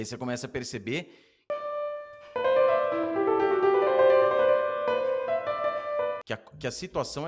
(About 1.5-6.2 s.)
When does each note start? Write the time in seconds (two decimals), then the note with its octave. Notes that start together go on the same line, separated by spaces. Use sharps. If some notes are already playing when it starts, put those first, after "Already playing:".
Already playing: D5
2.36 B4
2.44 C5
2.56 D5
2.68 E5
2.92 E4
3.03 E4
3.16 G4
3.27 A4
3.40 G4
3.51 F#4
3.63 G4
3.74 B4
3.82 D5
3.87 C5
3.99 C5
4.10 D5
4.22 D5
4.31 C5
4.39 B4
4.49 D5
4.88 B4
4.93 C5
5.28 E5
5.47 D5
5.64 D5
5.99 B4